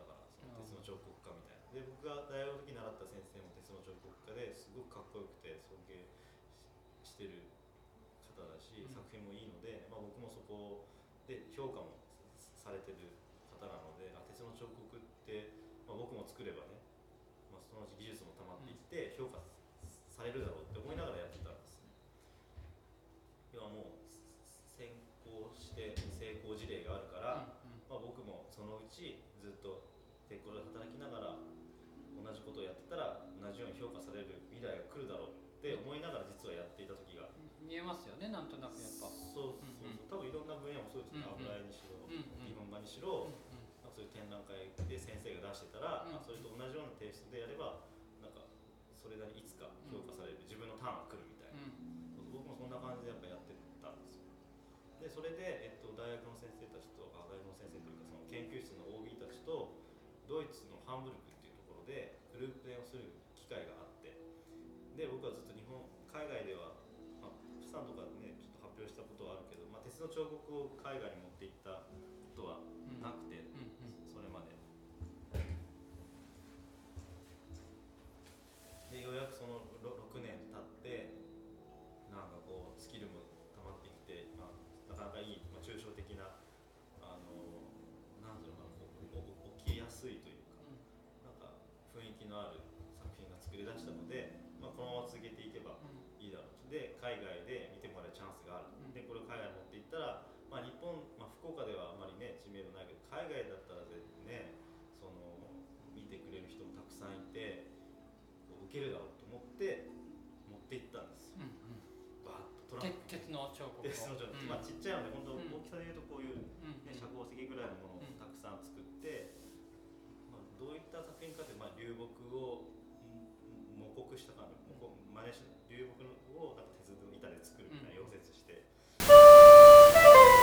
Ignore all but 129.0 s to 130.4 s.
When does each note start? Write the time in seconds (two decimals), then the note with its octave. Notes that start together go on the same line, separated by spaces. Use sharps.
129.09 D5
129.95 E5
130.04 D5
130.14 C5
130.24 B4